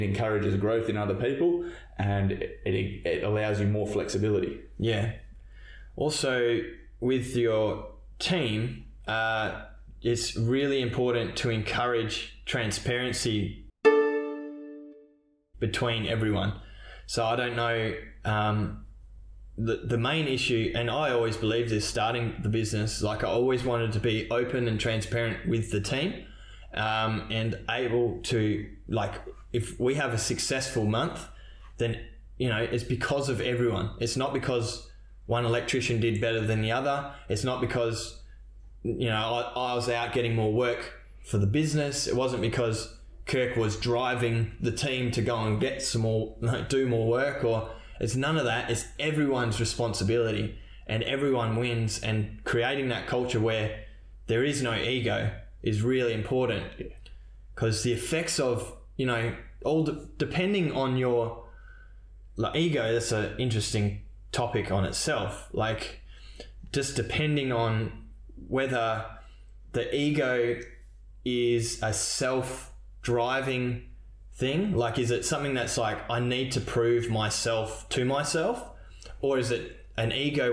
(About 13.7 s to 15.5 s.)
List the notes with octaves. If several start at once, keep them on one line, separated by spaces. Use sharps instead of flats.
D4 A4